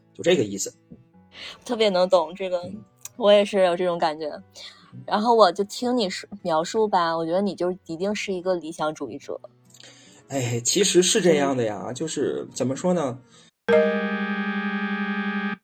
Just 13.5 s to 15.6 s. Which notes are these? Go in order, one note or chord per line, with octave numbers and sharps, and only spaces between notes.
G3 G#3 A#4 D#5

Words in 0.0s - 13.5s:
就这个意思。特别能懂这个，嗯我也是有这种感觉。然后我就听你说描述吧，我觉得你就一定是一个理想主义者。哎，其实是这样的呀，就是怎么说呢？